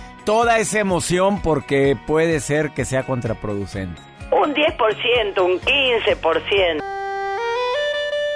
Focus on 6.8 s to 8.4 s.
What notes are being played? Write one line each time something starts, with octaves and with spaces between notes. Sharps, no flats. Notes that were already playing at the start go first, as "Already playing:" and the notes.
Already playing: G4
A#4
B4
D5
D5
D5